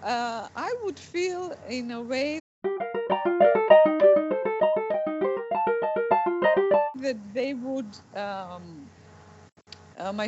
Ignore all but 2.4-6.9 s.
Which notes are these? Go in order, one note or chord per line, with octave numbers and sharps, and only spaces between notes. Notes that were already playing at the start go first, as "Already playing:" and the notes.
G4
A#4 F5
A#4
D5 G5 A#5
F4
A#4 D5 F5
A4
D#5 G5 A#5
D#4
G4 D5
D#4
A4 C5
A4
D#5 A#5
A4
D#5 G5
D#4
G4 C5
A#4
F5 A5
A#4
D#5 A5
A#4
F5 A5
F4
C5 D#5 A#5
G4
D5 A5